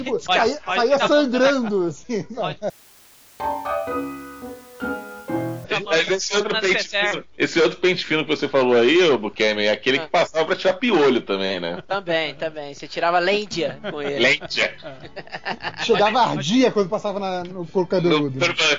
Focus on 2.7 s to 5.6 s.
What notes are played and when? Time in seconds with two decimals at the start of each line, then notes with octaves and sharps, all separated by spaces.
3.40 D5 G5 A5 A#5 C6
3.65 D5 E5 F#5 G5 D6 D#6
3.87 C#2 B4 D#6
4.42 B3
4.80 G#3 B3 F6
5.28 B2 E3 C5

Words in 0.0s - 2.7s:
Tipo, saía, saía tá- sangrando, assim.